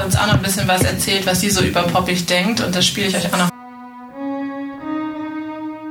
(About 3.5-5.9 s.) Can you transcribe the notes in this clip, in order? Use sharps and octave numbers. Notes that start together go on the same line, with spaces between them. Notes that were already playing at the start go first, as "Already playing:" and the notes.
Already playing: B3
C#4
D#4
D#4